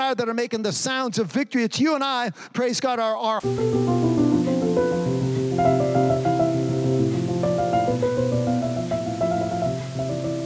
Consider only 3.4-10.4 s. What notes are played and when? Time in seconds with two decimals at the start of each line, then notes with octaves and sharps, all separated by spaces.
3.43 B2 G4
3.58 B2 A4
3.73 B2 G4
3.87 B2 F4
4.02 B2 E4
4.17 B2 D4
4.32 F3 D4
4.47 F3 C4
4.62 F3 A4
4.76 F3 B4
4.91 F3
5.06 C3
5.21 C3
5.36 C3
5.51 F3
5.58 F5
5.65 C3 E5
5.80 C3 D5
5.95 C3 F5
6.10 C3 E5
6.25 E3 F5
6.39 E3 E5
6.54 C3
6.69 C3
6.84 C3
6.99 A2
7.13 F3
7.28 F3
7.43 F3 D5
7.58 F3 F5
7.72 A2 F5
7.87 B2 B4
8.02 B2 B4
8.17 B2 C5
8.32 B2 D5
8.47 B2 F5
8.61 B2 E5
8.76 F3 E5
8.91 A2 E5
9.06 A2 F5
9.21 F3 E5
9.31 A2 F5
9.41 E5
9.50 F3 F5
9.62 C3 E5
9.80 C3
9.95 C3 E5
10.09 E3 D5
10.24 E3 D5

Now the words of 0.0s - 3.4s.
I that are making the sounds of victory. It's you and I, praise God, our, our